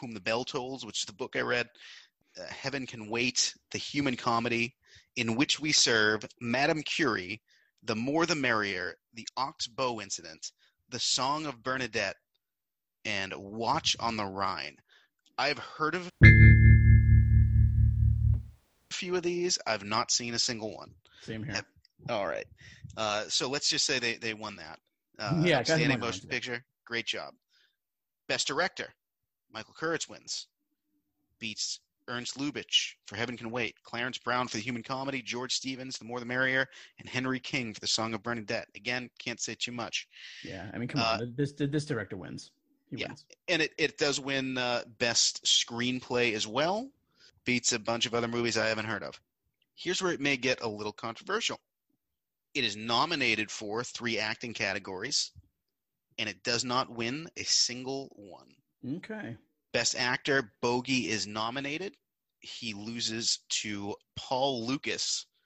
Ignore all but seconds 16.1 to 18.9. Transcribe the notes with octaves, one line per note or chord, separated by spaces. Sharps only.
G#1 D2 A2 G#6 A6 C7